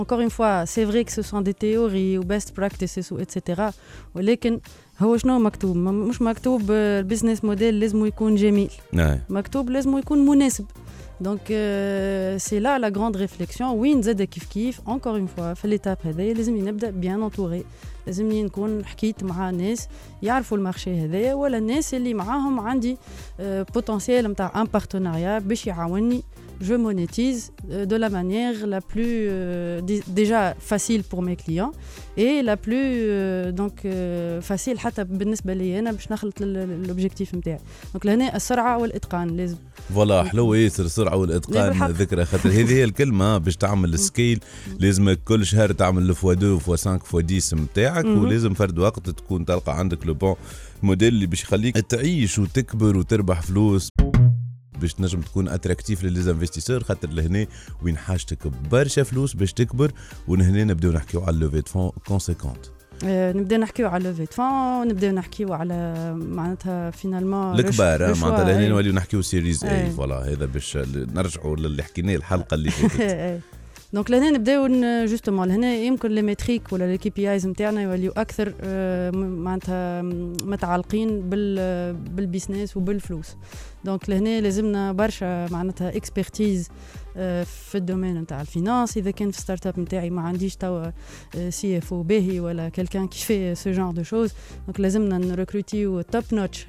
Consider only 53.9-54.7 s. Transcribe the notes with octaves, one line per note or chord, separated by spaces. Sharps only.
C#3
B2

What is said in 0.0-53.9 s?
encore une fois, c'est vrai que ce sont des théories ou best practices ou etc. ولكن هو شنو مكتوب؟ م- مش مكتوب آه، ال business model لازم يكون جميل، أي. مكتوب لازم يكون مناسب. donc c'est la la grande réflexion وين زاد كيف كيف encore une fois في l'étape هذايا لازمني نبدا bien entouré لازمني نكون حكيت مع ناس يعرفوا ال marché هذايا ولا الناس اللي معاهم عندي potentiel نتاع un partenariat باش يعاوني je monétise euh, de la manière la plus euh, dé- déjà facile pour mes clients plus euh, donc euh, facile حتى بالنسبة لي أنا باش نخلط l'objectif نتاعي donc لهنا السرعة والإتقان لازم. voilà حلو ياسر السرعة لا والاتقان. ذكرى خاطر. هذه هي الكلمة باش تعمل scale لازم كل شهر تعمل الفوا 2 فوا 5 فوا 10 نتاعك. ولازم فرد وقت تكون تلقى عندك le bon modèle اللي باش يخليك تعيش وتكبر وتربح فلوس